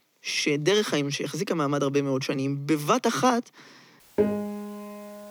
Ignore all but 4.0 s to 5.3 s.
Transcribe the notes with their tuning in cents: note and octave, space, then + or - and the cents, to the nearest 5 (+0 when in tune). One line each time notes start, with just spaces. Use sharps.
G#3 -10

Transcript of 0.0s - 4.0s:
שדרך חיים שהחזיקה מעמד הרבה מאוד שנים, בבת אחת,